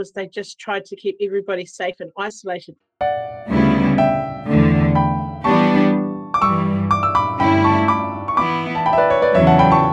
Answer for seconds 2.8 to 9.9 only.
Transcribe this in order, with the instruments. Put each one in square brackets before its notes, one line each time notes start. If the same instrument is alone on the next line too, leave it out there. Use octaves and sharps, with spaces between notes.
[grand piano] D5 F#5
[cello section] D2 C#3 G3 B3 E4
[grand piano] E5 G5
[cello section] E2 D3 A3
[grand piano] G5 B5
[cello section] E3 G3 B3 D4 G4 [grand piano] A5 C#6
[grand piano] D6
[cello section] G2 E3 G3 [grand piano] C#6 E6
[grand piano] D6
E6
B5 D6
[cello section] G2 D3 A3 C#4 E4 [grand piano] G5 B5
[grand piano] A5 C#6
B5 D6
C#6
[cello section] E3 B3 E4 [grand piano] B5 D6
[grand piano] A5
G5 B5
E5
B4 D5
C#5
B4 D5
[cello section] E2 C#3 F#3 [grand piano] C#5 E5
[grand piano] F#5 A5
G5 B5
A5 C#6